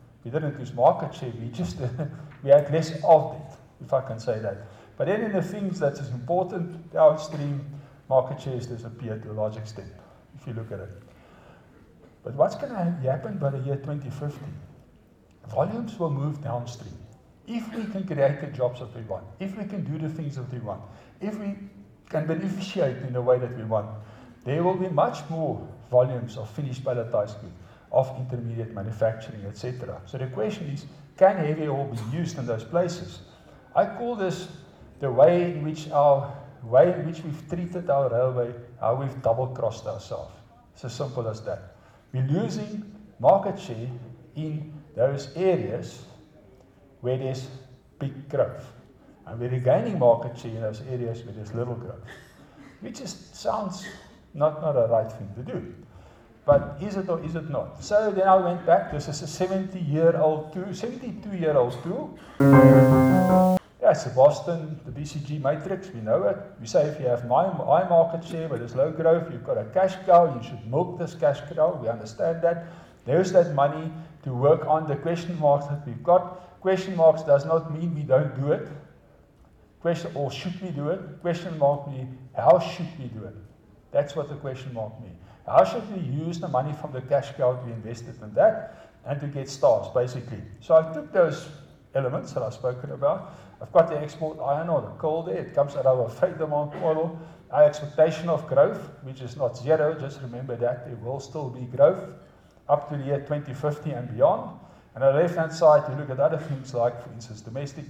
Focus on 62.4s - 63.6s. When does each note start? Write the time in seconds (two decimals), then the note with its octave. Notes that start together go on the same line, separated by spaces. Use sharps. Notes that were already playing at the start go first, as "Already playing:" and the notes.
Already playing: C#3
62.52 C3 C5
62.72 C3
62.91 C3
63.10 F#3
63.29 F#3